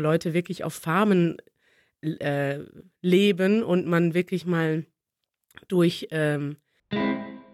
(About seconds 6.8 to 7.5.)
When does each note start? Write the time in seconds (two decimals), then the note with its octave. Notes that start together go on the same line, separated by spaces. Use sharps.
6.93 G#3
6.96 E4
7.00 C4